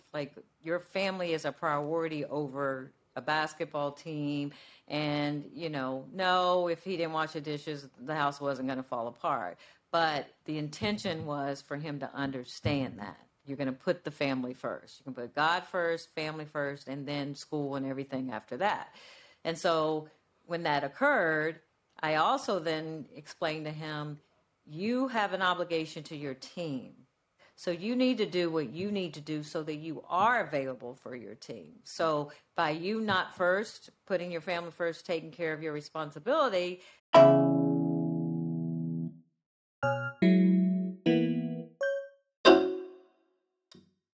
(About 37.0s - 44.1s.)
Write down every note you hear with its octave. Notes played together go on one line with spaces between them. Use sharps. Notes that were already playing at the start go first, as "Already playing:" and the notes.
E2 C#3 E5 B5
B2 C#5 G#5 F6
F#3 G#3 E4
E3 A#3 B3 E4
C#5 G6
C#4 E4 F#4 G4 C5 C#5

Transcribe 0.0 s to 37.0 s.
Like your family is a priority over a basketball team and, you know, no, if he didn't wash the dishes, the house wasn't going to fall apart. But the intention was for him to understand that. You're going to put the family first. You can put God first, family first, and then school and everything after that. And so when that occurred, I also then explained to him, you have an obligation to your team. So you need to do what you need to do so that you are available for your team. So by you not first putting your family first, taking care of your responsibility,